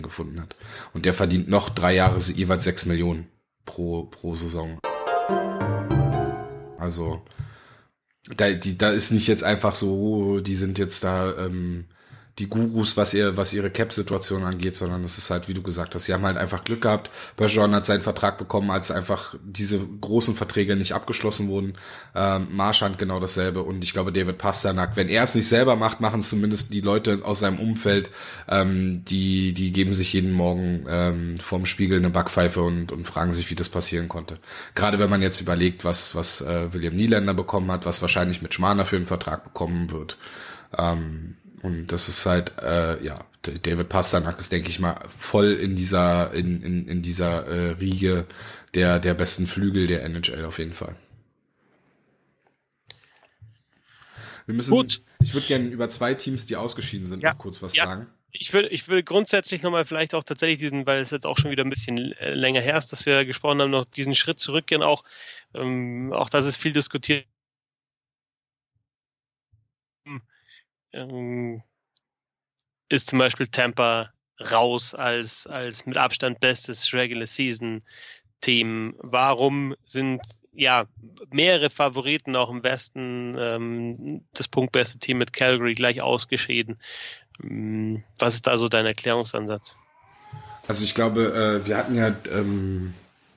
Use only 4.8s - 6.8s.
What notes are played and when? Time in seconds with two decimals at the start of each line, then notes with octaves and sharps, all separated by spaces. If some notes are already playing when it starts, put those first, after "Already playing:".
4.84 A4 C5 D5 G5 A#5
5.07 G#4 A#4 C5 F5 C6 F6
5.29 G3 F4 E5 G6
5.60 G#2 D4 A#4 C#5
5.90 C#2 A#2 C#3 E4 G5
6.12 F4 G#4 F#5